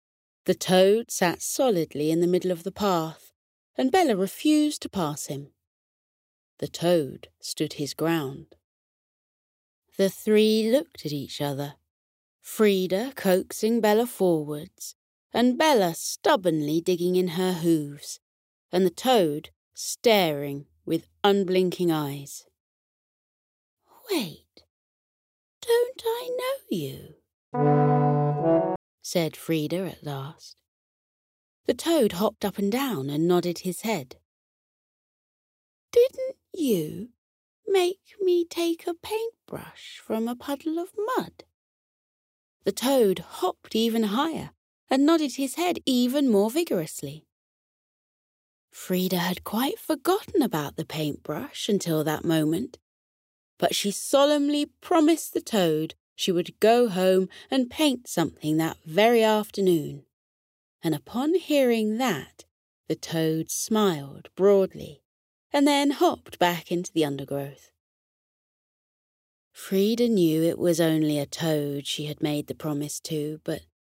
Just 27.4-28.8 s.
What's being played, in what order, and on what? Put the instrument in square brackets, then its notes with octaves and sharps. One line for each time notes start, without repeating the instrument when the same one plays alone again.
[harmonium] D3 [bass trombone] B3
[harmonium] D3
[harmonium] E3 [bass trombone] F#3